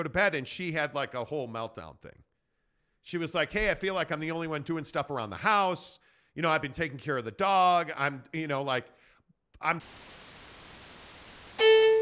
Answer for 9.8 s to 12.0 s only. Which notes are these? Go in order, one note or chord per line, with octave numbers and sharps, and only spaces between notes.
A4